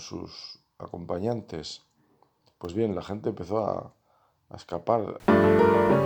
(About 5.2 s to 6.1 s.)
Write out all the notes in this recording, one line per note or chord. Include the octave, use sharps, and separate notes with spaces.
G2 F3 A3 D5
A4
A#4
D5
C#3 G3 C#4